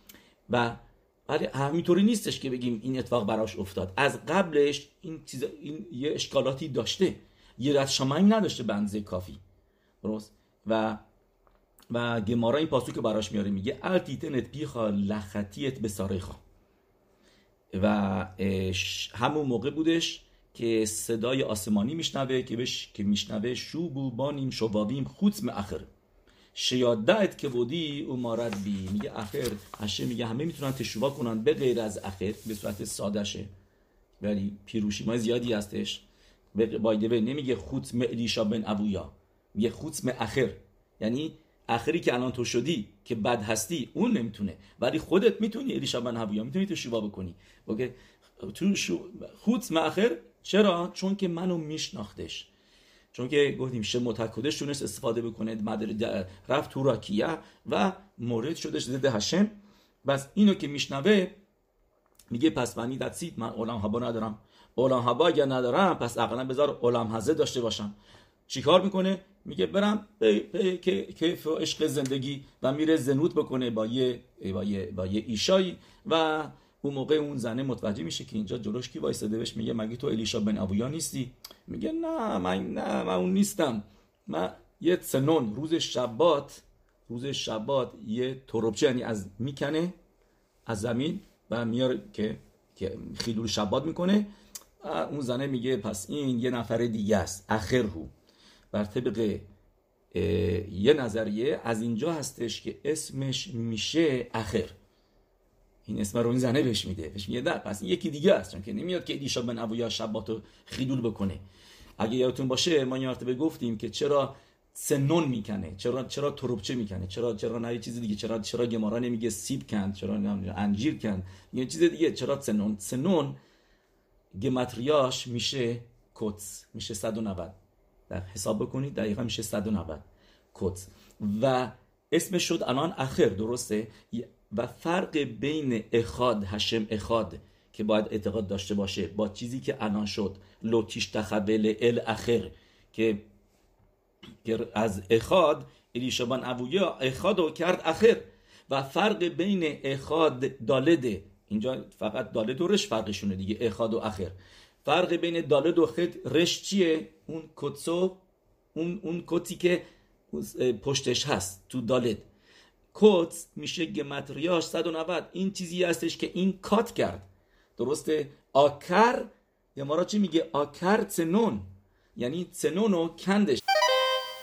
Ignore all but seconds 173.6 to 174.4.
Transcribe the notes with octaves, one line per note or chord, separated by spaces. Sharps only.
G5
D#5
B5
C5